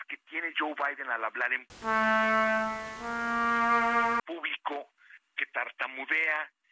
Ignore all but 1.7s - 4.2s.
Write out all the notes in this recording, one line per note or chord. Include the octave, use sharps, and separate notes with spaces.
A3
A#3